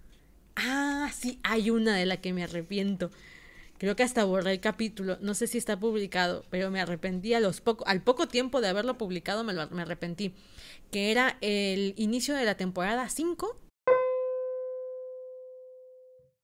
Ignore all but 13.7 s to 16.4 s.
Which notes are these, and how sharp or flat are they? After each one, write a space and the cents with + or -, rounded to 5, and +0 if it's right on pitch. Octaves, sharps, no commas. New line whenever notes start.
C5 -40